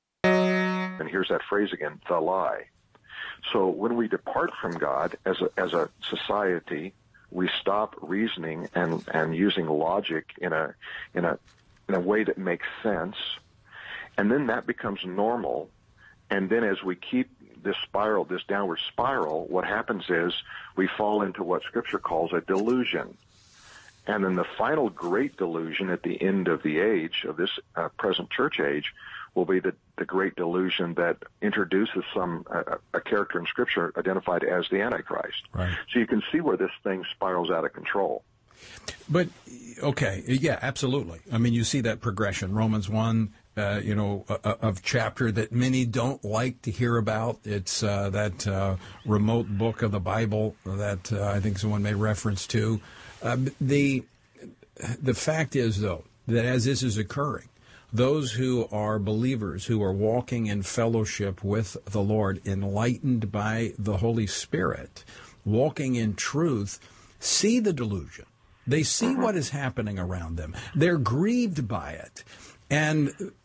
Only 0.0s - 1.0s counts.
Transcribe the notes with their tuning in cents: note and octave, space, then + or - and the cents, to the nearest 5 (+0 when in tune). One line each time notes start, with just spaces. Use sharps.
F#3 +0 D#5 +0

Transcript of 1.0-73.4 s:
And here's that phrase again: the lie. So when we depart from God as a as a society, we stop reasoning and and using logic in a in a in a way that makes sense, and then that becomes normal. And then as we keep this spiral, this downward spiral, what happens is we fall into what Scripture calls a delusion. And then the final great delusion at the end of the age, of this uh, present church age, will be the, the great delusion that introduces some uh, a character in Scripture identified as the Antichrist. Right. So you can see where this thing spirals out of control. But okay, yeah, absolutely. I mean, you see that progression. Romans one, uh, you know, of chapter that many don't like to hear about. It's uh, that uh, remote book of the Bible that uh, I think someone made reference to. Um, the the fact is, though, that as this is occurring, those who are believers, who are walking in fellowship with the Lord, enlightened by the Holy Spirit, walking in truth, see the delusion. They see mm-hmm. what is happening around them. They're grieved by it. And